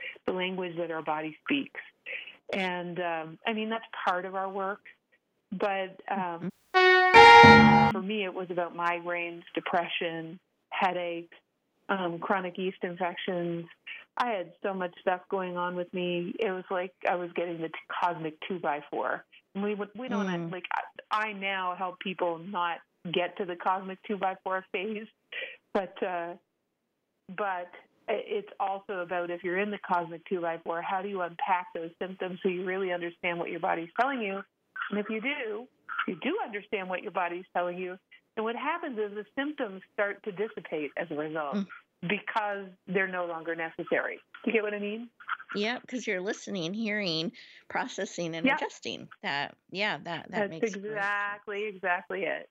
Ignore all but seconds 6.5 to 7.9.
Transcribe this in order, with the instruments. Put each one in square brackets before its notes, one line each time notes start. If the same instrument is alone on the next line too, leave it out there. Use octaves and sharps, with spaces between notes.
[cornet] F#4
[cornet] A#4 [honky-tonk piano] G#5 C7 D7
[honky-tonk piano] D2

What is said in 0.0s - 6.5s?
the language that our body speaks. And um, I mean, that's part of our work. But um, mm-hmm.